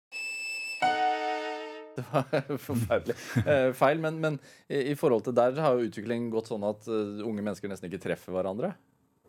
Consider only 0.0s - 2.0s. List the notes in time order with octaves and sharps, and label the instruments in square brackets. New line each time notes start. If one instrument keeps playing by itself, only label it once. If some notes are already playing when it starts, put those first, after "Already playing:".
[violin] E7
[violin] D#4 A4 [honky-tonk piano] F#5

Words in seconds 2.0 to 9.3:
Det var forferdelig uh, feil. Men, men i, i forhold til der har jo utviklingen gått sånn at uh, unge mennesker nesten ikke treffer hverandre.